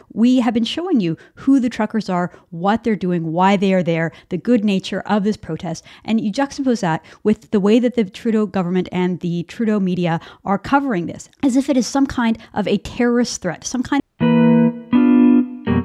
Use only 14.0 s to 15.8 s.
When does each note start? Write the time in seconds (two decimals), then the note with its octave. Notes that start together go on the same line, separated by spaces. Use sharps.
14.21 E3 A#3 B4
14.93 B3 D4 F4
15.67 F2 B2 G3 A#3